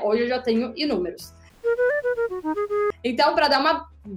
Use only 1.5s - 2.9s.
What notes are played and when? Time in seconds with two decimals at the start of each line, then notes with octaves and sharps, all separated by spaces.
1.64 A#4
1.77 B4
1.90 D5
2.03 B4
2.16 A#4
2.30 F#4
2.43 D#4
2.55 G#4
2.69 G#4